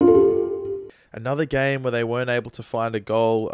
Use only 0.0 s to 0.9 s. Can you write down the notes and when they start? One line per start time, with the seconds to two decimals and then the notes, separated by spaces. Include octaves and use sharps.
0.01 F4
0.08 A4
0.15 G4